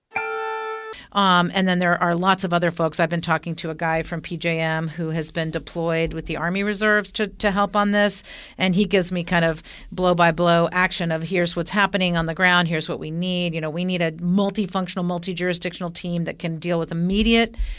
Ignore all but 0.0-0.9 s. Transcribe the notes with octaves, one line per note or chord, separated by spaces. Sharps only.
A4 G5 A5 F6